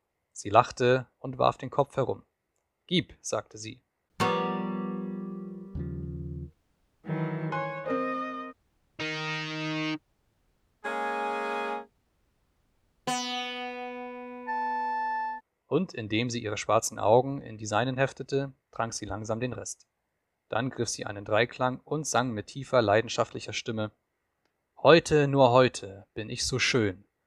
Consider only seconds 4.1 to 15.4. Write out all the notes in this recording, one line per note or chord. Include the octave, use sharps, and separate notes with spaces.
F3 G3 B3 A#4 C#5 D6
D#2 C#3 F3
D#3 E3 F#3
C#5 G#5 C6 F#6
C4 A#4 C5 D#5
D#3 D#4
G#3 A#3 C#4 G#4
B3
A5